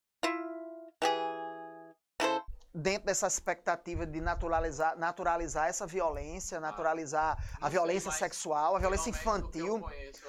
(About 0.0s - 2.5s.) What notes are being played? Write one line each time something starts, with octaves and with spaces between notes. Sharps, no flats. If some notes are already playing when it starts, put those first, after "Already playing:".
E4 F4
E3 G4 G#4
C#3 E4 A4 C5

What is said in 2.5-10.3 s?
dentro dessa expectativa de naturalizar, naturalizar essa violência, naturalizar a Ah, sei, violência mas sexual, a violência infantil. conheço,